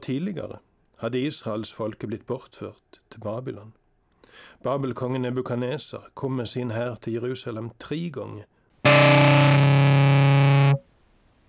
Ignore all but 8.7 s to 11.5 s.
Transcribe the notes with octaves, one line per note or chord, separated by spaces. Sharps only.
C#3 D5